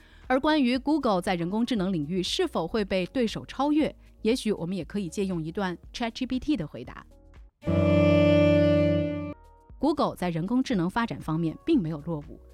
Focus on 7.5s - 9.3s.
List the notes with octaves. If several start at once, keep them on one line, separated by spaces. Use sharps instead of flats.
F#2 E3 D4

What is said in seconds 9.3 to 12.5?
：Google 在人工智能发展方面并没有落伍，